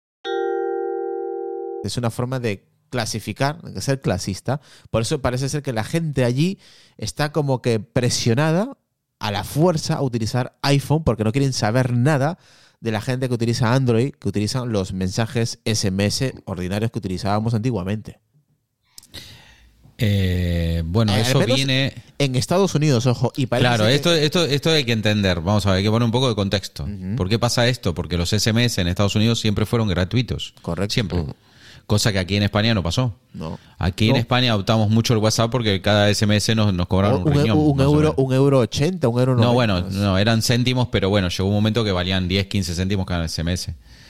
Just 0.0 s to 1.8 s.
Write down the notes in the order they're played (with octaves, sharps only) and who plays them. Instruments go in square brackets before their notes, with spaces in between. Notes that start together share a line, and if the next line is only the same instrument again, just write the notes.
[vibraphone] F4 G4 A#4 G5